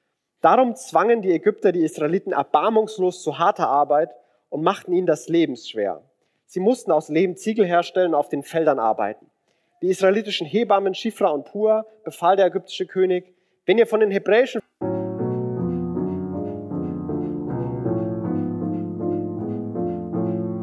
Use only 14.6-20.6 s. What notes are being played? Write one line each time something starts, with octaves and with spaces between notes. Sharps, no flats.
A2 F#3 C#4
B2 F#3 A3
F2 F3 B3
F#2 D3 F#3
G#2 G#3 D4 F4
F2 D3 G#3 B3
D2 D3 F3 A3
C#2 B2 F#3
A2 F3 A3 C#4
G#2 F3 B3
G#2 F3 A3 F4
G#2 F3 A3 D4 F4
A2 G#3 B3
F2 F3 A3 D4 F4
A2 F3 A3 C#4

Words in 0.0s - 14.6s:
Darum zwangen die Ägypter die Israeliten erbarmungslos zu harter Arbeit und machten ihnen das Leben schwer. Sie mussten aus Lehm Ziegel herstellen und auf den Feldern arbeiten. Die israelitischen Hebammen Schifra und Pua befahl der ägyptische König, wenn ihr von den hebräischen